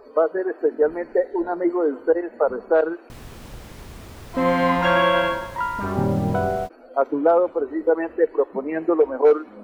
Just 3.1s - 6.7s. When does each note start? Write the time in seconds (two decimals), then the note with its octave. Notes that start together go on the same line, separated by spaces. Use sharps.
4.37 F3 C4 C6
4.82 E4 C5 C#5 A#5 F6
5.56 A#5 B5 F6
5.78 F#2 G3
5.97 A#2 D#3 C4
6.34 B4 E5 F#5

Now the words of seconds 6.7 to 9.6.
a su lado precisamente proponiendo lo mejor